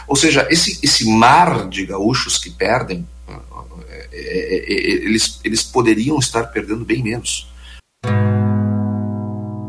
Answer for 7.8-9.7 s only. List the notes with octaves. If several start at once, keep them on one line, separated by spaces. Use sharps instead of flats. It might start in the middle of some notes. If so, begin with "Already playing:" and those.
G#2 B2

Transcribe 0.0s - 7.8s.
Ou seja, esse, esse mar de gaúchos que perdem, eles, eles poderiam estar perdendo bem menos